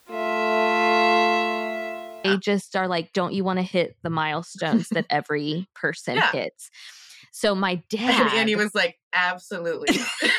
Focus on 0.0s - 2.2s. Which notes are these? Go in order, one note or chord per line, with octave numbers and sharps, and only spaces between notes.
A3 F4 E5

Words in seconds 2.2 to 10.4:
they just are like, don't you want to hit the milestones that every person Yeah. hits? So my dad. and. Annie was like, absolutely.